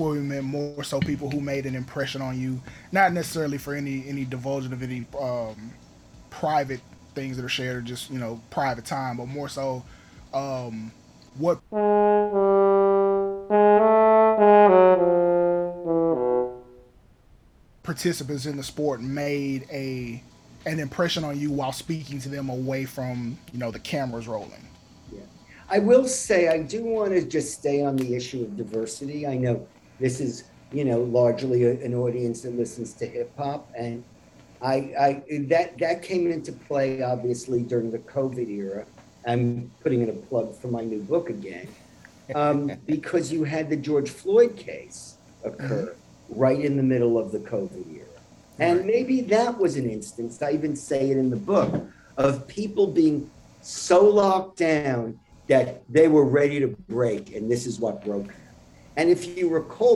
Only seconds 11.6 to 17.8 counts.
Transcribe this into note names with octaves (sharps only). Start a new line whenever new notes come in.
G#3
G3
G#3
A3
G#3
F#3
F3
E3
B2